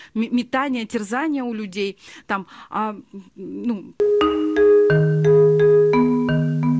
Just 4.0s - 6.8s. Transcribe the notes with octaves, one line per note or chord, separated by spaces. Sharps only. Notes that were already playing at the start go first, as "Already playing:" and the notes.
Already playing: G#4
D#4
G#4
D#3
G#4
G#4
B3
D#3
B3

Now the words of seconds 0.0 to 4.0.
метания, терзания у людей, там, а, ну,